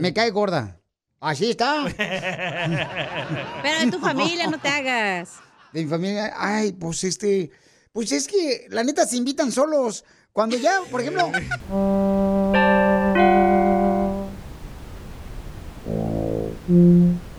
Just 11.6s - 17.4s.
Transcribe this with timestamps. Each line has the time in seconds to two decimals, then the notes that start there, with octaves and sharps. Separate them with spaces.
11.68 G3
12.54 C5 D5 A5
13.15 F4 F5 F#5
15.86 A1
16.69 F3